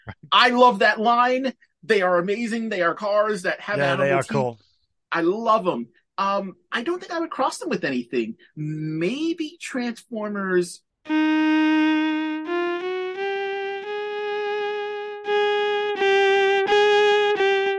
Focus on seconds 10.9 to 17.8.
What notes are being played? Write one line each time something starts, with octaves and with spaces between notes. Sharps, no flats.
D#4
F4
F#4
G4
G#4
G#4
G4
G#4
G4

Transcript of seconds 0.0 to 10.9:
I love that line. They are amazing. They are cars that have yeah, they are cool. I love them. Um, I don't think I would cross them with anything. Maybe Transformers,